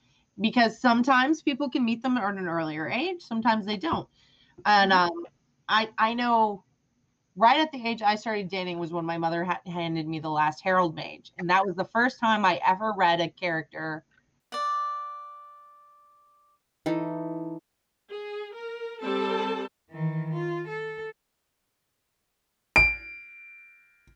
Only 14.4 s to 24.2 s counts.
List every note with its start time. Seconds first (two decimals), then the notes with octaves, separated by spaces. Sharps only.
14.52 D5 F#5
16.86 E3 D#4 A4
18.09 G#4
18.55 A#4
19.02 G3 C4 A4 A5
19.90 D#3 E3
20.34 F4
20.68 A4
22.76 D7